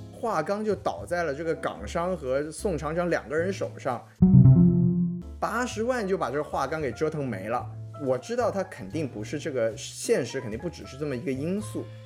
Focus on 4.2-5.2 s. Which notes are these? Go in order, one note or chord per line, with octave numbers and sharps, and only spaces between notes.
F#3
C3
C3
F3